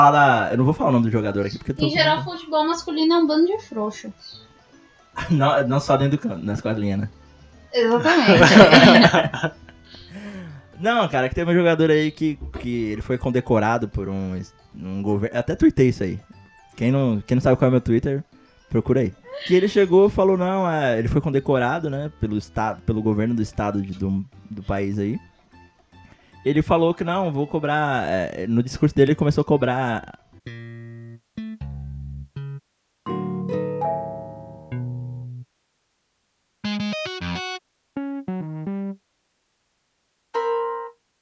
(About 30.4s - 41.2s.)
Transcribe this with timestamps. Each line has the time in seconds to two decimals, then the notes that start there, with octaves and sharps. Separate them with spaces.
30.46 A#2
31.37 A3
31.61 C#2
32.36 C#3
33.06 A2 D3 F#3 A#3 F#4 C6
33.49 D#4 A4 B4
33.81 D#2 E5 G#5
34.72 B2
36.65 G#3
36.80 G#3
36.93 D#5
37.06 F#4
37.21 F2
37.35 F#4
37.97 C#4
38.28 F#3
38.40 D#3
38.67 G3
40.34 C4 A#4 B5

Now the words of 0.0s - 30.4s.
lá da. Eu não vou falar o nome do jogador aqui porque eu tô. Em geral, futebol masculino é um bando de frouxo. não, não só dentro do campo, nas quadrinhas, né? Exatamente. Não, cara, que teve um jogador aí que, que ele foi condecorado por um, um governo. Até tuitei isso aí. Quem não, quem não sabe qual é meu Twitter, procura aí. Que ele chegou e falou, não, é, ele foi condecorado, né, pelo estado, pelo governo do estado de- do, do país aí. Ele falou que não, vou cobrar. é, no discurso dele ele começou a cobrar